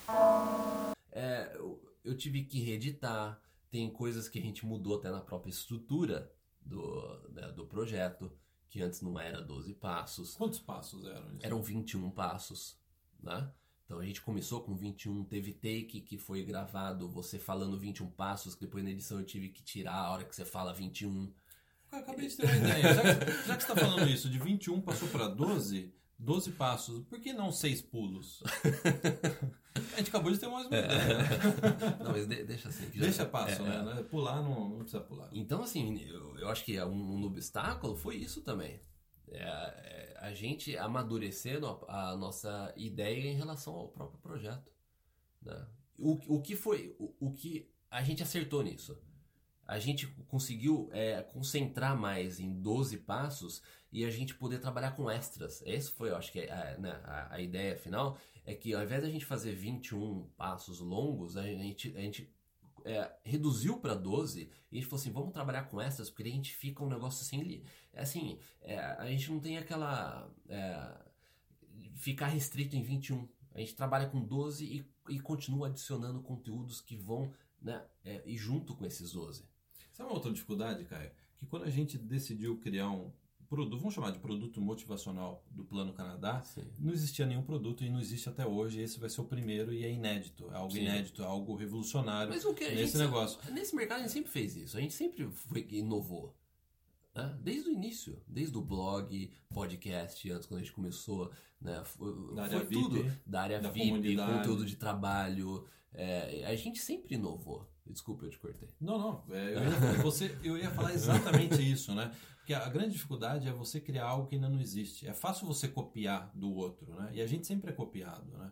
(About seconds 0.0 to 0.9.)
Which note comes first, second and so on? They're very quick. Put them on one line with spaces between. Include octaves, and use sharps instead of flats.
A3 B2 F#2 G#3